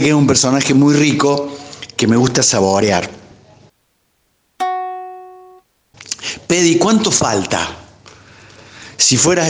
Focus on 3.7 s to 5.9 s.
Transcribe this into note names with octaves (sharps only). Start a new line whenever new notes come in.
F#4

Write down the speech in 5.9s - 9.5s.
Pedi, ¿cuánto falta? Si fueras